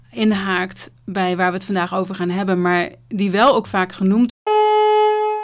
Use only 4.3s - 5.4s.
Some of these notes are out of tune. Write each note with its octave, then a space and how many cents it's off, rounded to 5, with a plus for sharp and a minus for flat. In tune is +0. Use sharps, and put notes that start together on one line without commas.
G#4 +40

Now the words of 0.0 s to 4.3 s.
inhaakt bij waar we het vandaag over gaan hebben, maar die wel ook vaak genoemd